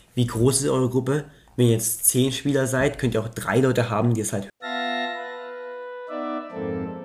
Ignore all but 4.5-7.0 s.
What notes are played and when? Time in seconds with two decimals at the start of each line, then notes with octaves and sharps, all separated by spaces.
4.62 B3 F4 E5 F5 A5 A#6
5.15 B4
6.09 B3 D#4 D5 E5
6.52 F2 G#2 A#3 C4 A4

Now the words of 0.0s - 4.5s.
wie groß ist eure Gruppe. Wenn ihr jetzt zehn Spieler seid, könnt ihr auch drei Leute haben, die es halt